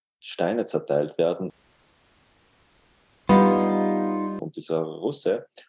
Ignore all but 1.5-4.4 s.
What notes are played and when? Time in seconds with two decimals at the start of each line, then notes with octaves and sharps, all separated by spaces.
3.29 G3 B3 D#4 F4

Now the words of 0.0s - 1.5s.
Steine zerteilt werden.